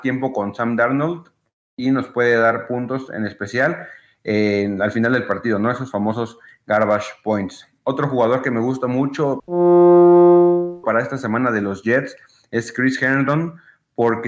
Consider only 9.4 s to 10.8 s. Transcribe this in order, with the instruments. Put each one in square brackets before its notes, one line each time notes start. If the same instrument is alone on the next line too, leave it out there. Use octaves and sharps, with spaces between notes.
[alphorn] F3